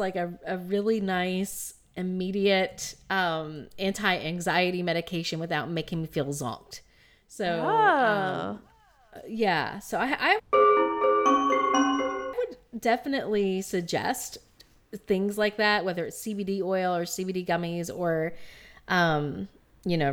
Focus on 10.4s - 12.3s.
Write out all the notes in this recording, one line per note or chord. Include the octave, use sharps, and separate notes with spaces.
G#4 C5
E4
G#4 C5
C#4 C#6
G4 C5 C#6
C#4 C6
G4 C5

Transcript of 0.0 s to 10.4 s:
like a, a really nice, immediate um, anti anxiety medication without making me feel zonked. So um, Oh. yeah, so I, I